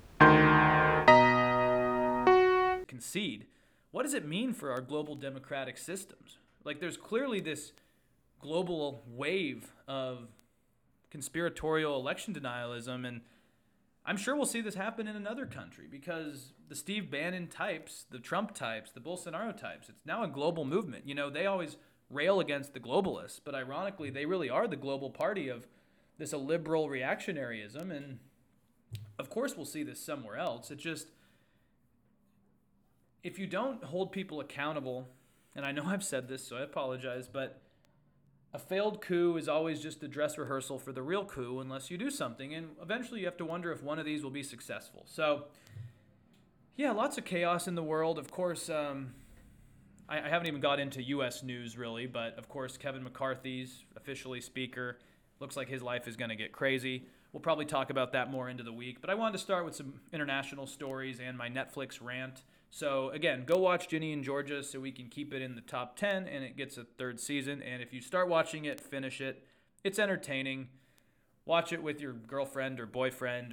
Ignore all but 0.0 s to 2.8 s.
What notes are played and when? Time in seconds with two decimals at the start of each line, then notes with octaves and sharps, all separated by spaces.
0.20 D2 D#3 C6 G6
1.08 B2 D#5 A#5 B6
2.27 F#4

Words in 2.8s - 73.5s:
concede, what does it mean for our global democratic systems? Like, there's clearly this global wave of conspiratorial election denialism. And I'm sure we'll see this happen in another country because the Steve Bannon types, the Trump types, the Bolsonaro types, it's now a global movement. You know, they always rail against the globalists, but ironically, they really are the global party of this illiberal reactionaryism. And of course, we'll see this somewhere else. It just, if you don't hold people accountable, and I know I've said this, so I apologize, but a failed coup is always just a dress rehearsal for the real coup unless you do something. And eventually you have to wonder if one of these will be successful. So, yeah, lots of chaos in the world. Of course, um, I, I haven't even got into U.S. news really, but of course, Kevin McCarthy's officially speaker. Looks like his life is going to get crazy. We'll probably talk about that more into the week. But I wanted to start with some international stories and my Netflix rant. So, again, go watch Ginny and Georgia so we can keep it in the top 10 and it gets a third season. And if you start watching it, finish it. It's entertaining. Watch it with your girlfriend or boyfriend